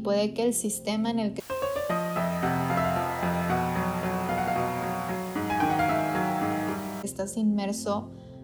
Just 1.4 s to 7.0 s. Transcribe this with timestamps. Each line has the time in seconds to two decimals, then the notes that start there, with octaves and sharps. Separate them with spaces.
1.50 C5
1.62 C#5
1.76 D5
1.89 F3 D#5
2.16 F2 E5
2.43 C3 F#5
2.70 F2 F5
2.77 E5
2.84 F5
2.96 F3
3.23 F2
3.49 B2 F#5
3.75 F#3
4.03 F#3
4.28 B2 F5
4.38 F#5
4.48 F5
4.56 B2
4.82 F#3
5.09 F#3
5.35 G#2
5.50 G#5
5.60 D#3 G5
5.70 F#5
5.79 F5
5.89 G#2 E5
6.15 F#3
6.41 G#2
6.68 G3